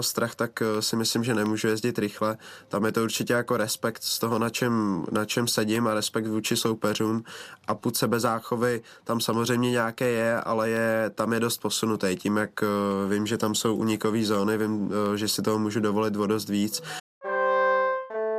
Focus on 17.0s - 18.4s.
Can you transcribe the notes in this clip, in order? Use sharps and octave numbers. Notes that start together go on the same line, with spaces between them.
G3 C5
A3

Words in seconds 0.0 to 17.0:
strach, tak eh, si myslím, že nemůžu jezdit rychle. Tam je to určitě jako respekt z toho, na čem, na čem sedím a respekt vůči soupeřům a put sebe záchovy tam samozřejmě nějaké je, ale je, tam je dost posunutý. Tím, jak eh, vím, že tam jsou unikové zóny, vím, eh, že si toho můžu dovolit o dost víc